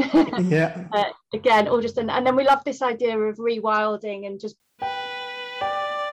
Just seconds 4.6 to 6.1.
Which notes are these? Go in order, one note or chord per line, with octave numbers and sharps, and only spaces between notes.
B4 G5
D5 G5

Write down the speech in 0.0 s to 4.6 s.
Yeah. yeah. uh, again, all just an, and then we love this idea of rewilding and just